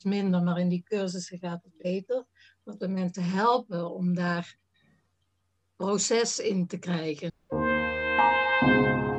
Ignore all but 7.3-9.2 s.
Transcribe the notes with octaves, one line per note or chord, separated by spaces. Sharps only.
D#2 C5
G#5 A#5 D6
C#2 G#2 B2